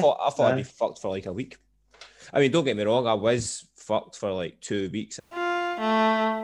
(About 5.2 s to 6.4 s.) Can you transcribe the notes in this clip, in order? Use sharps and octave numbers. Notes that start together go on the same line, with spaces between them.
F4
A3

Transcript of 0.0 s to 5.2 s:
thought, I thought I'd be fucked for like a week. I mean, don't get me wrong, I was fucked for like two weeks.